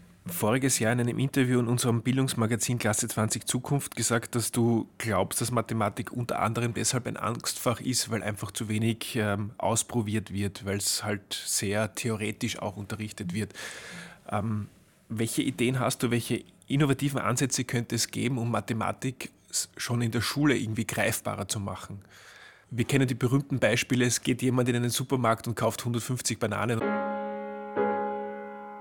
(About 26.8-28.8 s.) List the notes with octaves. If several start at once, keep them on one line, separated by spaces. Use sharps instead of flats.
G#3 C#4 G#4
G#3 C#4 G#4 B4